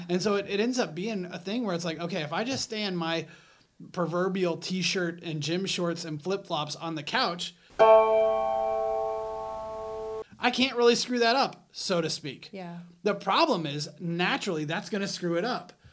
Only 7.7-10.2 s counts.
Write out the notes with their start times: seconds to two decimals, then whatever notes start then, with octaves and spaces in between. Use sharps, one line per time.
7.79 A3 G5